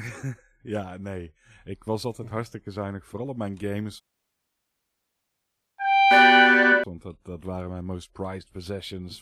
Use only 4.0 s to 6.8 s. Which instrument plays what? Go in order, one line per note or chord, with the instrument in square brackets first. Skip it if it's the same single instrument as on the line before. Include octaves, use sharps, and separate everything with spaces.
[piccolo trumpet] G5
[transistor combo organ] B3 F#4 G4 [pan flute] D5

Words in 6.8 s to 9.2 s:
Want dat, dat waren mijn most prized possessions.